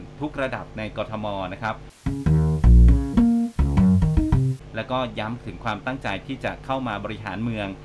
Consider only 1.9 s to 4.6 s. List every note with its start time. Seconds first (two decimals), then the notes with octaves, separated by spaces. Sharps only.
2.06 C#3
2.26 D#2
2.64 A#1
2.88 C#3
3.17 A#3
3.59 C#2
3.77 F#2
4.02 D#3
4.17 D#4
4.32 C3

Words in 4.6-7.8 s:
แล้วก็ย้ำถึงความตั้งใจที่จะเข้ามาบริหารเมือง